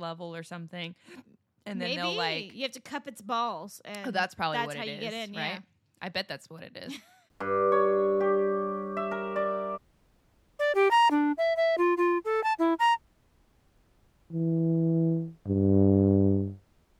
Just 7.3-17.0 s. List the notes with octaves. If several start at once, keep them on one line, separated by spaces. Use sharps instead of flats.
G2
C#5
G4
E5
A#4
D5
D5
G4
A#5
D4
E5
E5
F4
F4
A4
A5
E4
A#5
E3
G2